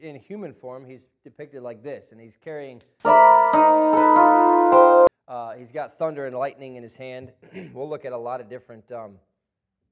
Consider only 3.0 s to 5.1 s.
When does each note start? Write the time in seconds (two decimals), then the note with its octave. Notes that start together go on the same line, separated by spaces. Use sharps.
3.05 A#4 D5 E5 B5
3.53 D#4
3.93 A4 B4
4.16 F4
4.72 C5 G5